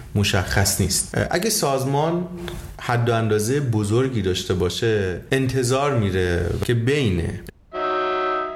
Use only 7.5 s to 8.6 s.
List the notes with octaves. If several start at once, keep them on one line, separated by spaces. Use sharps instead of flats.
F#3 D#4 E5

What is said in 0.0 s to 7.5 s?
مشخص نیست. اگه سازمان حد و اندازه بزرگی داشته باشه انتظار میره که بین